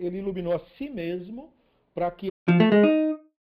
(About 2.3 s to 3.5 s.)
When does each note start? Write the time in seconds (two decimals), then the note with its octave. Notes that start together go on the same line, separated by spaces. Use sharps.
2.48 F3
2.60 A3
2.72 G#3
2.83 D#4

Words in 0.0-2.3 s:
ele iluminou a si mesmo para que